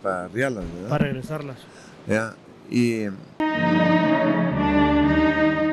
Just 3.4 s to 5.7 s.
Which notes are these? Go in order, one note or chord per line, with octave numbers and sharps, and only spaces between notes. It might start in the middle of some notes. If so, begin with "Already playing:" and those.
Already playing: D#4
G2 D3 F3 A#3
C#3 F3 A3 C#4
D2 D3 G3 D4
D#2 D#3 G3 D#4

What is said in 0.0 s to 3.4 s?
para arriarlas, ¿verdad? Para regresarlas. Ya, Y